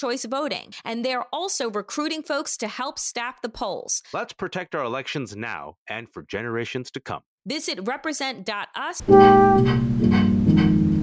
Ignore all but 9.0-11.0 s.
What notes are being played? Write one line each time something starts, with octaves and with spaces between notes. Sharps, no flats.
A#2 G#3 D#4 G4 G#4 C5
C2 A#2 G3
G2 F3 A#3 F4 G#4
F2 D#3 G#3